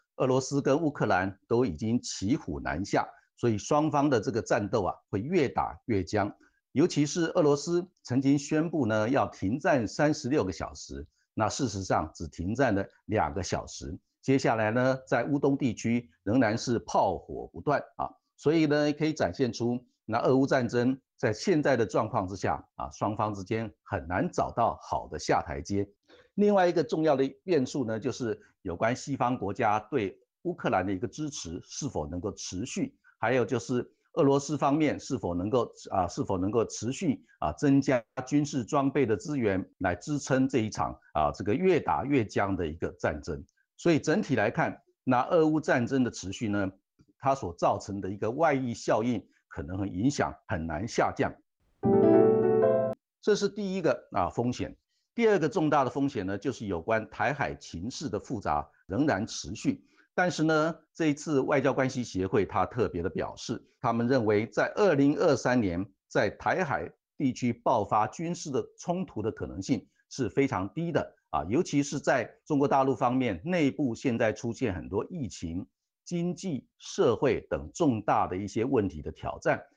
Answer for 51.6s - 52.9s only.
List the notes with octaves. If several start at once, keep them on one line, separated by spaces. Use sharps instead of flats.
B1 A2 G3 G4
A4
E4 G4
F#4 A4
F#4 A4
C5 E5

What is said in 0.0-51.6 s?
俄罗斯跟乌克兰都已经骑虎难下，所以双方的这个战斗啊会越打越僵。尤其是俄罗斯曾经宣布呢要停战三十六个小时，那事实上只停战了两个小时。接下来呢，在乌东地区仍然是炮火不断啊，所以呢可以展现出那俄乌战争在现在的状况之下啊，双方之间很难找到好的下台阶。另外一个重要的变数呢，就是有关西方国家对乌克兰的一个支持是否能够持续，还有就是俄罗斯方面是否能够啊是否能够持续啊增加军事装备的资源来支撑这一场啊这个越打越僵的一个战争。所以整体来看，那俄乌战争的持续呢，它所造成的一个外溢效应可能影响很难下降，